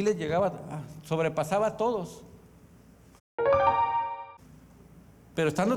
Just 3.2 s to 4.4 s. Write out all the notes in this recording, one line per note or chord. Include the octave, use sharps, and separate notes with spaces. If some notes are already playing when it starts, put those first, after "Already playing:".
A#4
C#5
D6
G5
A#5